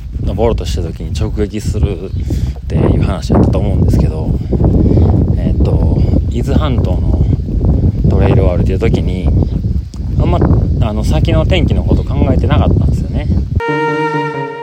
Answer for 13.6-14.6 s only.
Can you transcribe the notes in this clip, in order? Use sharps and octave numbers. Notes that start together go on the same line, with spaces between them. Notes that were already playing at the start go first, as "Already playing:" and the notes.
Already playing: A#4
D3
D#3
D3
D#3
D3
C#3